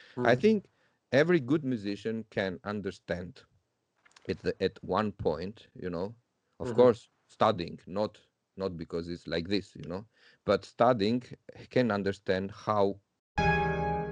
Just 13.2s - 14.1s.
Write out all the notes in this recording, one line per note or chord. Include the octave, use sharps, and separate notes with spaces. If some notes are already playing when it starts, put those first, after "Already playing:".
D2 C3 D#3 E3 G3 G#3 G#4 G#5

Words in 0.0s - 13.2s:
I think every good musician can understand at the, at one point, you know. Of course, studying, not not because it's like this, you know, but studying can understand how